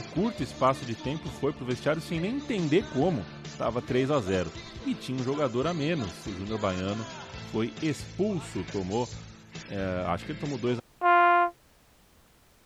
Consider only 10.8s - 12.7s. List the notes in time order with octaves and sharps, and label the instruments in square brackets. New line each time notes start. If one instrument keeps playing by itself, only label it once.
[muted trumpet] F4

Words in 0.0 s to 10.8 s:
curto espaço de tempo, foi pro vestiário sem nem entender como. Estava 3 a 0 E tinha um jogador a menos. O Júnior Baiano foi expulso, tomou. é, acho que ele tomou dois